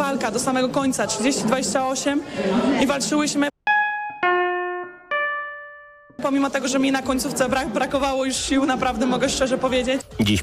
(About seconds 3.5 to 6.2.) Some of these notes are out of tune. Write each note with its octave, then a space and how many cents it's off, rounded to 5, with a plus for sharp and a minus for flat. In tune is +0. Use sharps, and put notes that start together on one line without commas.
G#5 +10
F4 +40
D5 -10